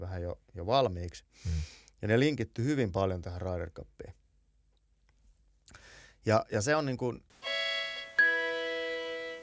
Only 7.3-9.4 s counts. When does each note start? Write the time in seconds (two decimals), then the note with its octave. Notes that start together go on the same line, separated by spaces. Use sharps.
7.43 C#5 E5
8.19 E4 B4 G#6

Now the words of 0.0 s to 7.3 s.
vähän jo, jo valmiiksi. Hmm. Ja ne linkitty hyvin paljon tähän Ryder Cupiin. Ja, ja se on niin kuin